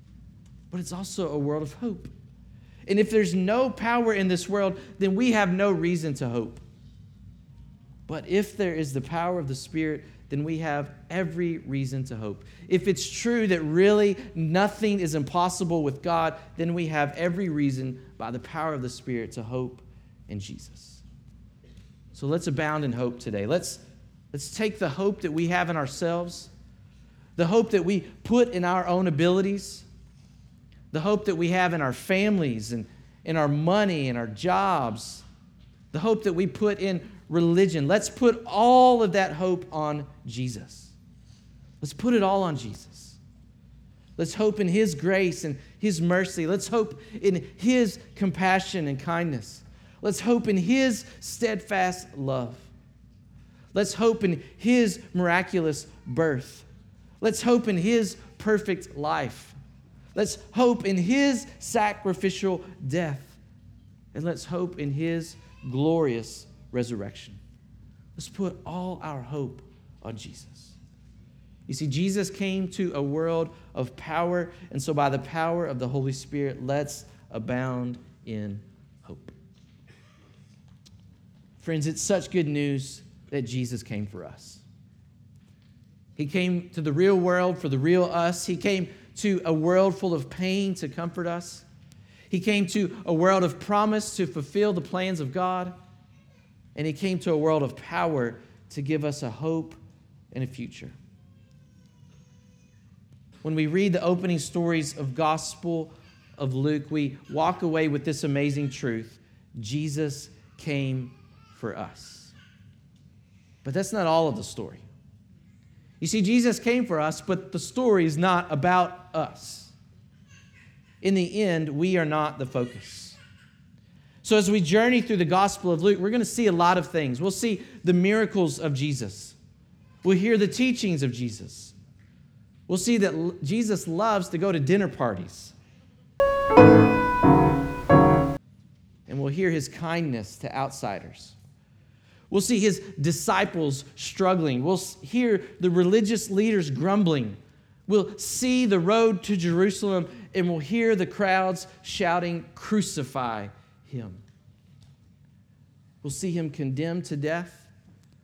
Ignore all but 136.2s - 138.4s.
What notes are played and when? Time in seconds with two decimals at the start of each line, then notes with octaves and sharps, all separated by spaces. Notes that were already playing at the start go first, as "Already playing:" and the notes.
Already playing: C#5
136.50 A4
136.57 A1 G#2 D#3 A3 B4
137.23 D#2 C#3 F#3
137.89 D#2 C#3 F#3 C#5